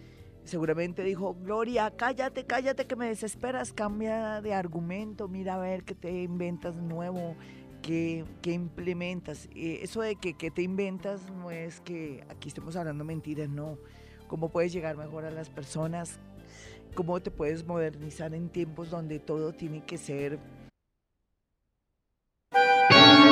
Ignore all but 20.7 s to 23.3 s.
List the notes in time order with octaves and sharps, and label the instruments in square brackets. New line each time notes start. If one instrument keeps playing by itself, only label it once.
[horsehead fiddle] B4 [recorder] G5
[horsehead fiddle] A3 D4 [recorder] C#4 [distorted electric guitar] C#5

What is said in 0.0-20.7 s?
Seguramente dijo, Gloria, cállate, cállate que me desesperas, cambia de argumento, mira a ver qué te inventas nuevo, ¿Qué, implementas? Eh, eso de que, te inventas no es que aquí estemos hablando mentiras, no. ¿Cómo puedes llegar mejor a las personas? ¿Cómo te puedes modernizar en tiempos donde todo tiene que ser,